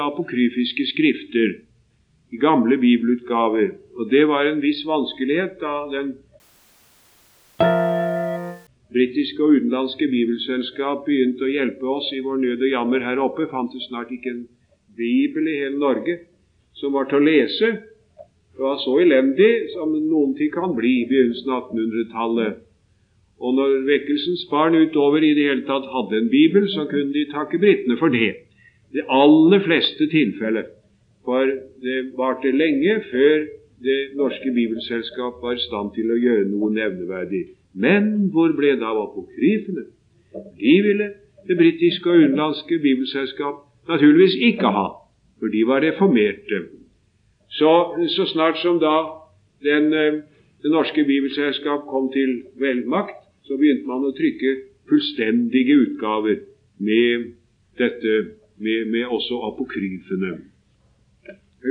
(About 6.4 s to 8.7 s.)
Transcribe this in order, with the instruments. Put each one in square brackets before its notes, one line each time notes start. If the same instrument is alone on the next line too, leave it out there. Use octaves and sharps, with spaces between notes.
[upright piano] F3 A#4 A6 [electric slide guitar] E5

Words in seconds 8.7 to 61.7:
britiske og utenlandske bibelselskap begynte å hjelpe oss i vår nød og jammer her oppe. Fantes snart ikke en bibel i hele Norge som var til å lese. Det var så elendig som noen ting kan bli i begynnelsen av 1800-tallet. Og når vekkelsens barn utover i det hele tatt hadde en bibel, så kunne de takke britene for det. De aller fleste tilfeller. For det varte lenge før det norske bibelselskap var i stand til å gjøre noe nevneverdig. Men hvor ble det av apokryfene? De ville det britiske og utenlandske bibelselskap naturligvis ikke ha, for de var reformerte. Så, så snart som da den, eh, det norske bibelselskap kom til velmakt, så begynte man å trykke fullstendige utgaver med dette, med, med også apokryfene. Jeg